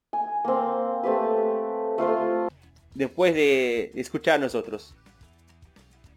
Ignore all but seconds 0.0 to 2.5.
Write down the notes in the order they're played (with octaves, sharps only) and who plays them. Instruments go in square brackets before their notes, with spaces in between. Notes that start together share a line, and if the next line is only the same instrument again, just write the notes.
[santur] G#5
A#3 C4
A3 C4 G4 B4
A3 F4 C5 F5